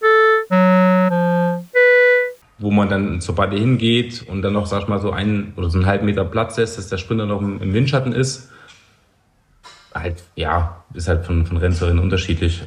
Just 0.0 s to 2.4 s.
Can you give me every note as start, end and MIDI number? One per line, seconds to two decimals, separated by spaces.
0.03 0.38 69
0.52 1.06 54
1.10 1.59 53
1.75 2.28 71